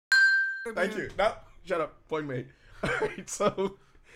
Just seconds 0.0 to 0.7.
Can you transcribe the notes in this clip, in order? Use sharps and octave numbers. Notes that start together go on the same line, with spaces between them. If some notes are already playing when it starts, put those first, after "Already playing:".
G6